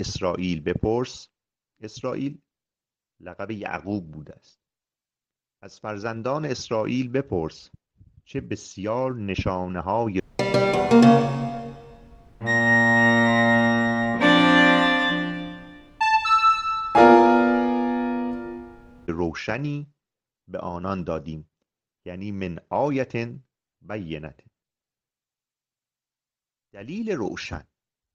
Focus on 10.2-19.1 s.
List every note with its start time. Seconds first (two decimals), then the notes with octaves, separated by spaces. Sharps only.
10.39 G3
10.54 G3
10.73 E2
10.91 A#3
11.02 C#3
12.42 A#2 A#6
14.17 F3 C4 D4 D5
16.01 A5
16.25 E6
16.95 B3 F4 A#4 D5 F5 G#5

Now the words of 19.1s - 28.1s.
روشنی به آنان دادیم یعنی من آیت بینت. دلیل روشن